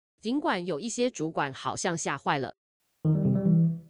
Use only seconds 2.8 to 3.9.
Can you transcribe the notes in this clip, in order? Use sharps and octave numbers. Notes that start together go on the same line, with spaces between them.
D#3
G3
C3
G3
E3